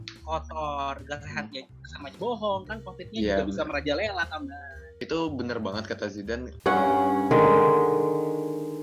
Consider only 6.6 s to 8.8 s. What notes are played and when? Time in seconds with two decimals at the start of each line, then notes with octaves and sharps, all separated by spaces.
6.66 G2 C#4 F#5
7.31 D3 D#3 G#3